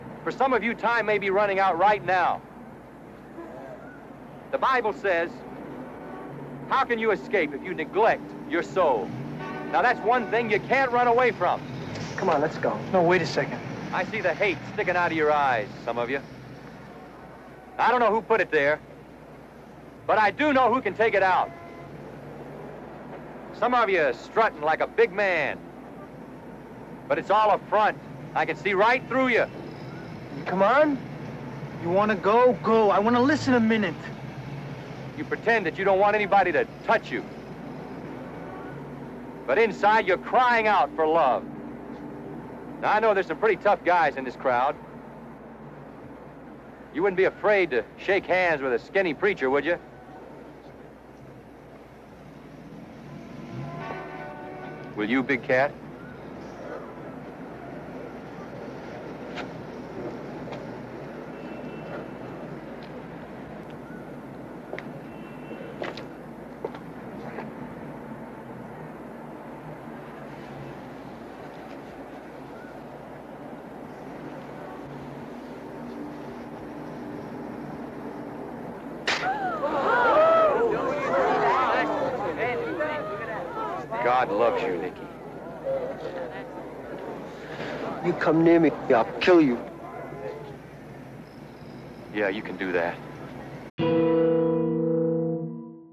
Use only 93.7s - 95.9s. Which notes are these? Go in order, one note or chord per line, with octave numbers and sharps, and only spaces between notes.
E3 A#3 B4